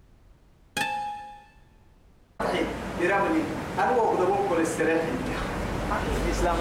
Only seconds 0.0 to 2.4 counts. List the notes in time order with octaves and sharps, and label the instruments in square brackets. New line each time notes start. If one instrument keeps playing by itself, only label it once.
[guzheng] G#5 A5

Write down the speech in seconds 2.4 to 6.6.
تحيي يرامني أنا وقدر كل السرير الإسلام